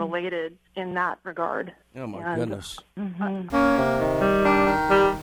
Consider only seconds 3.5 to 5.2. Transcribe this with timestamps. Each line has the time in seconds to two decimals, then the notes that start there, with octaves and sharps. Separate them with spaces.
3.53 A#3 C#4
3.76 C3
3.99 D#3
4.22 G3
4.45 D#3 D4
4.67 D#3
4.90 G3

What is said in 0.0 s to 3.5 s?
related in that regard. Oh my and goodness! Mm-hmm.